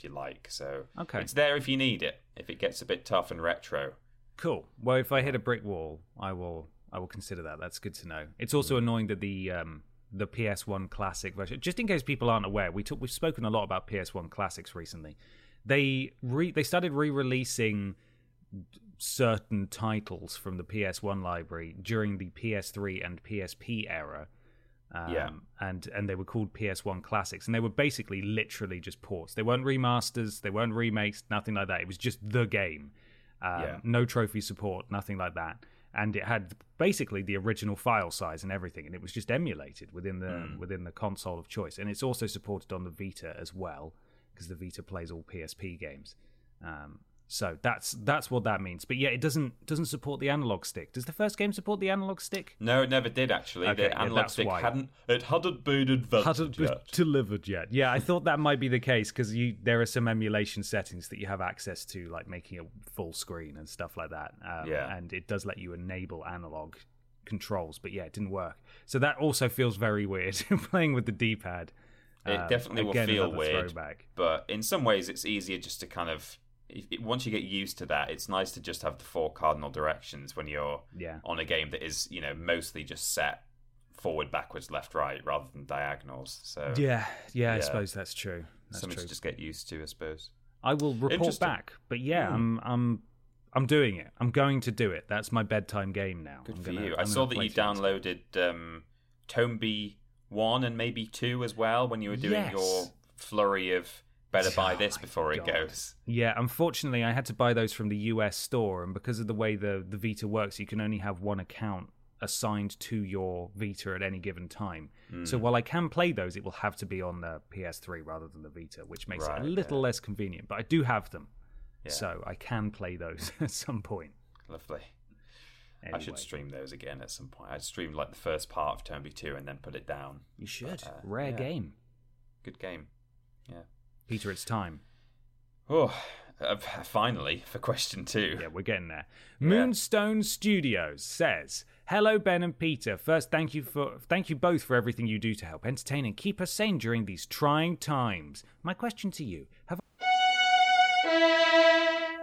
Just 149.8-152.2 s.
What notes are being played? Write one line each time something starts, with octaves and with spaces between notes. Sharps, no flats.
F#5
E4